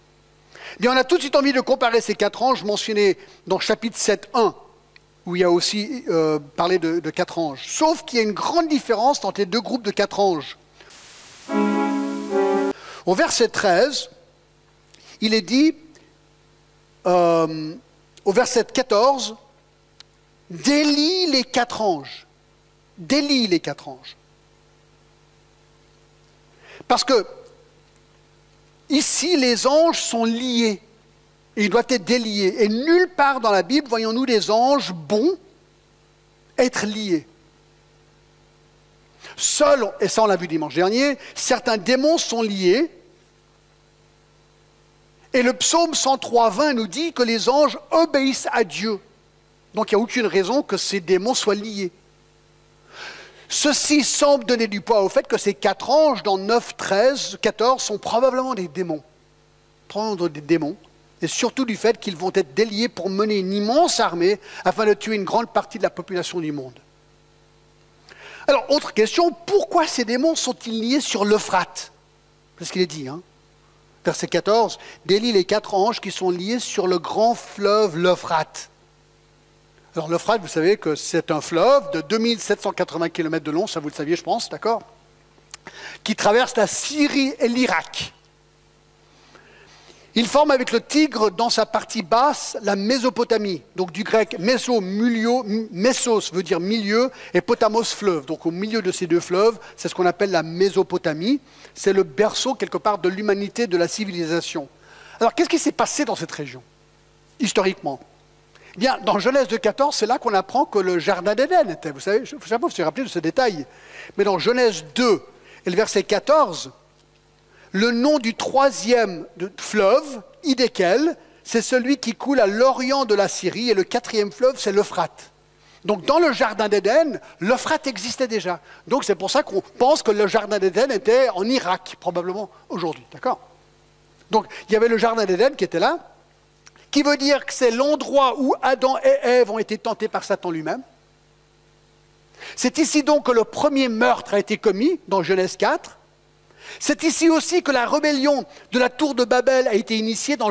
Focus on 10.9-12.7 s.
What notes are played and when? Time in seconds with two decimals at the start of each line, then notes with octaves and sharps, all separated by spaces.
11.47 G#3 C#4 E4
12.28 G3 C#4 G4